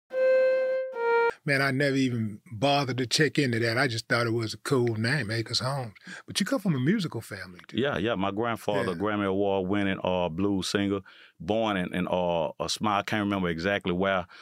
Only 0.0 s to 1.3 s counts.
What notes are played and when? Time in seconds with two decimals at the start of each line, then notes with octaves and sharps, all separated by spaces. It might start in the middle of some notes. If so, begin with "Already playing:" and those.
0.15 C5
0.97 A#4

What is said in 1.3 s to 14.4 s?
Man, I never even bothered to check into that. I just thought it was a cool name, Acres Homes. But you come from a musical family, too. Yeah, yeah. My grandfather, Grammy Award winning uh, blues singer, born in, in uh, a small, I can't remember exactly where,